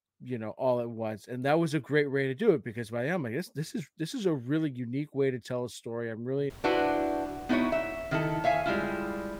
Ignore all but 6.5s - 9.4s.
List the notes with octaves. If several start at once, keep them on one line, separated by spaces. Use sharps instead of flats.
D4 E4 F#4 B4 C5
B3 D#4 E4 F#4 C#5
E5
D#3 E4 A4
C#5 E5 F5 G#5
G3 G#3 E4 F4